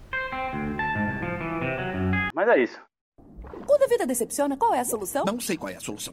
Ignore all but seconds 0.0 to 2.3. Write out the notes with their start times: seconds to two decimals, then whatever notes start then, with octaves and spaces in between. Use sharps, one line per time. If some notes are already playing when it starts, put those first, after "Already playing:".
0.13 C5
0.32 C4
0.53 D2
0.79 A5
0.95 G#2
1.08 C2
1.22 F3
1.41 E3
1.62 C3
1.78 F#3
1.94 F#2
2.13 G#4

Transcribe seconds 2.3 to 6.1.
Mas é isso. Quando a vida decepciona, qual é a solução? Não sei qual é a solução.